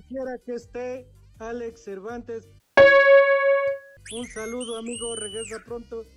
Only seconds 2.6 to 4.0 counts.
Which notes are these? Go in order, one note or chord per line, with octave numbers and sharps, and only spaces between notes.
C#5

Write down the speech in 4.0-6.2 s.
un saludo, amigo, regresa pronto.